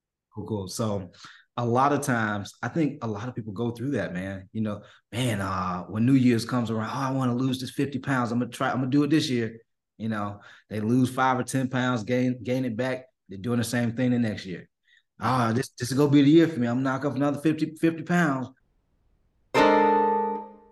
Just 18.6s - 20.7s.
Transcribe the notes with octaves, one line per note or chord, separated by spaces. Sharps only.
G#3 D4 D#4 A4 A#4 C5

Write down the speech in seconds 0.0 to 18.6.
Cool, cool. So a lot of times I think a lot of people go through that, man. You know, man, uh, when New Year's comes around, oh, I want to lose this 50 pounds. I'm gonna try, I'm gonna do it this year. You know, they lose five or 10 pounds, gain, gain it back. They're doing the same thing the next year ah, this, this is gonna be the year for me. I'm gonna knock off another 50, 50 pounds.